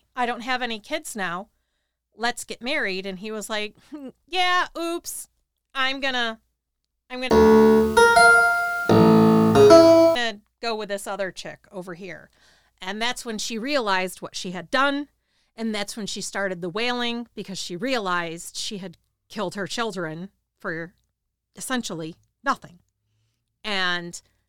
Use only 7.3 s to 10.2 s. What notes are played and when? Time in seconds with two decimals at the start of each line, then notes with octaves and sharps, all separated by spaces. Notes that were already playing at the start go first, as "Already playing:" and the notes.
7.31 D2
7.97 A#4
8.16 F5
8.90 A1
9.55 C#3
9.70 E4